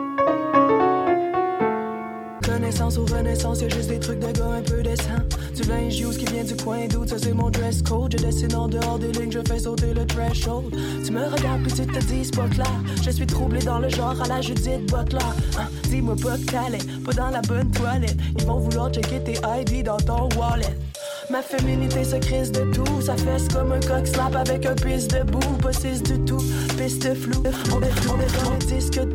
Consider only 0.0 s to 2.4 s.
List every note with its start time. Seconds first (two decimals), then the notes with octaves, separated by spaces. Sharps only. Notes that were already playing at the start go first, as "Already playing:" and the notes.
Already playing: C#4 C#5
0.18 C#5
0.27 D#4 D#5
0.53 C#4 C#5
0.69 A4
0.80 F#4
1.07 F4
1.34 F#4
1.60 A3 A4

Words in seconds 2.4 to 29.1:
connaissance, aux renaissance, y'a juste des trucs de gars un peu décents. Du linge used qui vient du coin d'août, ça c'est mon dress code. Je dessine en dehors des lignes, je fais sauter le threshold. Tu me regardes puis tu te dis, c'est pas clair. Je suis troublé dans le genre à la Judith Butler. Ah, Dis-moi pas que t'allais, pas dans la bonne toilette. Ils vont vouloir checker tes ID dans ton wallet. Ma féminité se crise de tout, ça fesse comme un coq slap avec un pisse debout, pas du tout, piste floue. On est, dans le disque